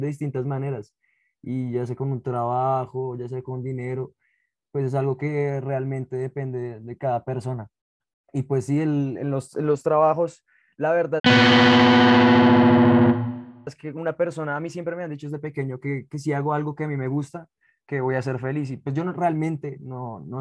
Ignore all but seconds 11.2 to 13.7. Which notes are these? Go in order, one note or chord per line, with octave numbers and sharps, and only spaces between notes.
A#2 B3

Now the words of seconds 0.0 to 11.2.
de distintas maneras. Y ya sea con un trabajo, ya sea con dinero, pues es algo que realmente depende de, cada persona. Y pues sí, el, en, los, en los trabajos, la verdad